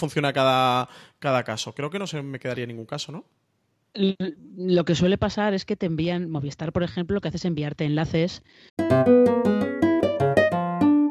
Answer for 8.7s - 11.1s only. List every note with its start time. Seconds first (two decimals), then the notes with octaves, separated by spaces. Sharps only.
8.79 E4
8.90 C3
9.06 B3
9.26 A#3
9.45 G#3
9.61 C#4
9.82 E4
10.03 D5
10.20 C#3
10.37 D#5
10.52 F3
10.81 D4